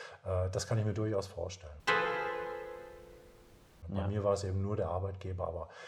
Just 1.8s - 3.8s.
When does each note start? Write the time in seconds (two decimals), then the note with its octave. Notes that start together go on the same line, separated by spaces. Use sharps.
1.87 F3 G#4 A4 B4 C5